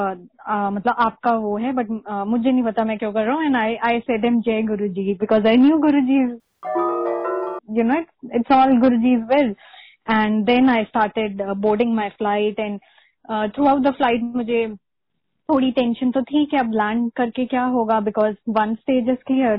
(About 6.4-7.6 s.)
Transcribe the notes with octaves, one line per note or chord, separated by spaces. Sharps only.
D#5 F#5 D6
F4 G#4 G#5 D#6
A#4 E5
D5 E5 F5 G#5 A5 D6
F#4 B4 C5 E5
A5 D6